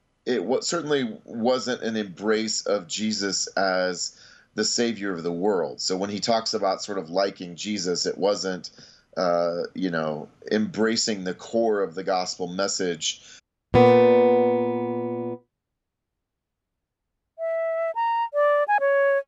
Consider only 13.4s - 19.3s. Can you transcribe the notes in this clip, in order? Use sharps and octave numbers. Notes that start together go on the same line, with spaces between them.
A#2 B3
E5
A#5
D5
G#5
C#5